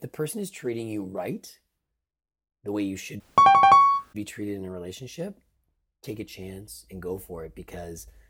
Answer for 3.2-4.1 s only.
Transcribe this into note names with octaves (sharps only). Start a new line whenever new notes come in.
C#6
G5
C#6
G5
C#6